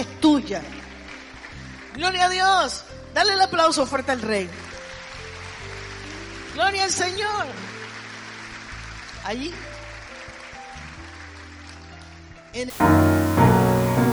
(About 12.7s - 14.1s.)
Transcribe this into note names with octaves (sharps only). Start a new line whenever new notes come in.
F#2 D#3 A#3 C#4 F4
B1 B2 F#3 A#3 C#4
B2 A#3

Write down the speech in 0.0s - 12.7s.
es tuya. Gloria a Dios. Dale el aplauso fuerte al Rey. Gloria al Señor. Allí, en